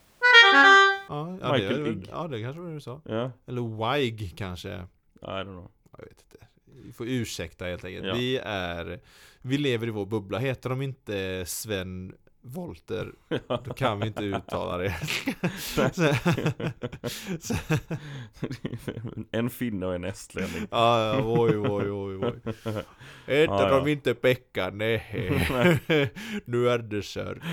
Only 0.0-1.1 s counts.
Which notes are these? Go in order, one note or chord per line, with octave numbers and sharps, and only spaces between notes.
B4
A#4
G4
C#4
G4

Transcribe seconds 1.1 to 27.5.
ja, ja, Michael det, Ygg. Ja det kanske var det du sa. Ja, Eller WIG kanske. I don't know. Jag vet inte. Vi får ursäkta helt enkelt. Ja. Vi är Vi lever i vår bubbla. Heter de inte Sven Volter Då kan vi inte uttala det En finne och en estlänning Ja, ja, oj, oj, oj, oj. Heter Ja, ja. de inte Pekka? Nej. nu är det kört.